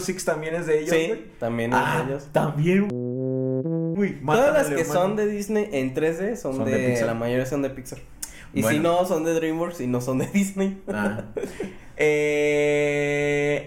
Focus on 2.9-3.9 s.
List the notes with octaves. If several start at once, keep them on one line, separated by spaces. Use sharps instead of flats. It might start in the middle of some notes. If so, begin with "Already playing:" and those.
Already playing: B2
C3
E3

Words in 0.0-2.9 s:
6 también es de ellos, Sí, güey. también es Ah, de ellos. también,